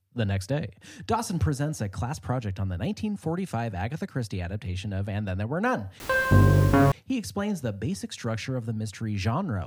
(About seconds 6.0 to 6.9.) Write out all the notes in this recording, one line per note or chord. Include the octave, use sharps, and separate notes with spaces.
C5
G1
C#3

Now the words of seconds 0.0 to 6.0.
the next day. Dawson presents a class project on the 1945 Agatha Christie adaptation of And Then There Were None.